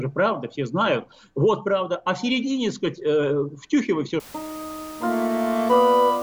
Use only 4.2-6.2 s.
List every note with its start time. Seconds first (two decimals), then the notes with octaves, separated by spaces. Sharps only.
4.34 D#4
5.01 A3 A#3 F4 B5 C6
5.70 B3 B4 D5 B5